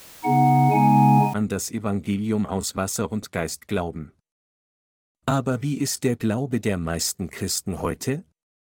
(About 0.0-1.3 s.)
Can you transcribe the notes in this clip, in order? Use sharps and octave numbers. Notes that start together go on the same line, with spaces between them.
C#3 B3 D#4 F#5
C#3 G#3 B3 D#4 G#5